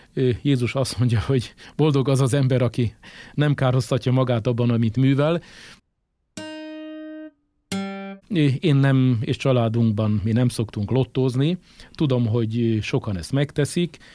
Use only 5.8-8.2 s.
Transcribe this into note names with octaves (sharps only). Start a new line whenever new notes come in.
D#4
G3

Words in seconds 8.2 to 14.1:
Én nem, és családunkban mi nem szoktunk lottózni. Tudom, hogy sokan ezt megteszik,